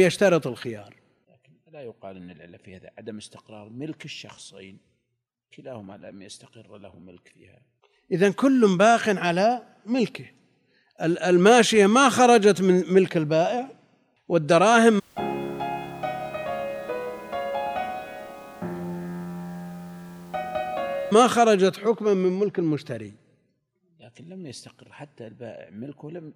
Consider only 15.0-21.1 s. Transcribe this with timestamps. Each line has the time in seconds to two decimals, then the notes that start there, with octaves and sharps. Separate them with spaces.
15.17 C#2 C#3 F3 F5 G#5
15.60 F5 G#5
16.03 D#5 F#5
16.34 D#5
16.46 C#5 F5
16.89 B4 D#5
17.32 C#5 F5
17.54 F5 G#5
17.66 F5
17.76 D#5 F#5
18.62 F2 F3
20.34 D#5 F#5
20.55 D#5 F#5
20.77 C#5 F5